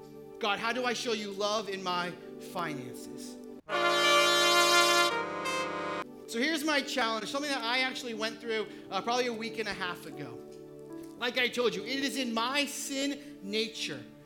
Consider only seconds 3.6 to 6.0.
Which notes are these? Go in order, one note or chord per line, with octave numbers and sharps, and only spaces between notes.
D#3 G#3 D4 F4
D5
D5
G2 D3 F3 G#3 D#4 A#4
C5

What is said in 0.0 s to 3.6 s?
God, how do I show you love in my finances?